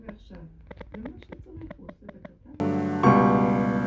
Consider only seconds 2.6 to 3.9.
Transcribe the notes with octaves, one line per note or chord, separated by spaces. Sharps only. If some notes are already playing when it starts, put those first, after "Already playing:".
Already playing: G2 D3 F#3 A3
C#2 B2 G3 C#6